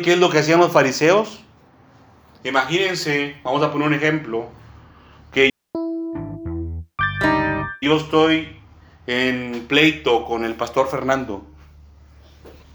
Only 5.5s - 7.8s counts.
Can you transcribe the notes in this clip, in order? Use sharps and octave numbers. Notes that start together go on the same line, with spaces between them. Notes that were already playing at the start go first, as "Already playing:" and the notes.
E4
G#1 E3 D4
E2
G1 D6 G6 A6
G1 C#2 G3 D#4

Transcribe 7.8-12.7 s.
yo estoy en pleito con el pastor Fernando.